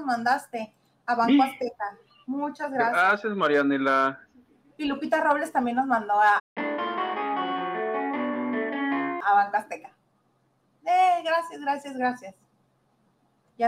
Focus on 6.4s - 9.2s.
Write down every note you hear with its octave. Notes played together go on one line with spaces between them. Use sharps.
A2 D4
A2 F4
G#3 F#4
C#4 G#4
F3 F#4
F3
A3
C#4
B2 D4
B2
A3
C#4
C#3 F4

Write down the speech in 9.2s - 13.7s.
a Banco Azteca. Eh, gracias, gracias, gracias. Ya